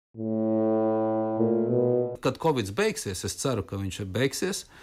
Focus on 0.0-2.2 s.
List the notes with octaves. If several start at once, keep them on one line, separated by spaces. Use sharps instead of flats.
A2
A#2
B2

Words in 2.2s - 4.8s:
kad Covid beigsies, es ceru, ka viņš beigsies,